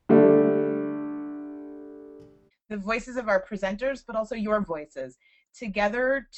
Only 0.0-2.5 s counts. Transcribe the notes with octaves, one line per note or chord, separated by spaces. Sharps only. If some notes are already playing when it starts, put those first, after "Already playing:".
D3 G3 A3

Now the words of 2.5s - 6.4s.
the voices of our presenters, but also your voices, together